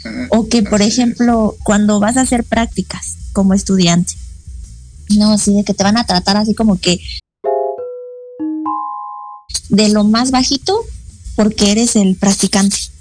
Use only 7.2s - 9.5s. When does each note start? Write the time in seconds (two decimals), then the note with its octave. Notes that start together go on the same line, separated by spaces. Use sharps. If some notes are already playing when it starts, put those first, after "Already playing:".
7.44 G4 G#4 C5 E5 F5 G#5
7.78 B4
8.40 D#4
8.65 G#5 B5 C6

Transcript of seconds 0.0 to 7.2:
Ah, o que, por ejemplo, cuando vas a hacer prácticas como estudiante, no, sí, de que te van a tratar así como que